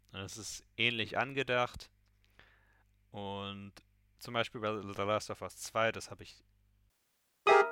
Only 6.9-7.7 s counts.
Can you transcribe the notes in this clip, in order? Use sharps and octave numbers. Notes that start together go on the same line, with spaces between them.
G4 G#4 A#4 E5 D#6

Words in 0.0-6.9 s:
es ist ähnlich angedacht und zum Beispiel bei The Last of Us 2, das habe ich,